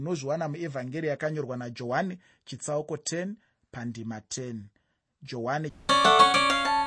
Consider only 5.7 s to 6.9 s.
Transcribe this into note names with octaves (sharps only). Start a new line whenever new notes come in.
C#4 D5
A3 F#5
C#4 C#6
C#4 D5
F5
A5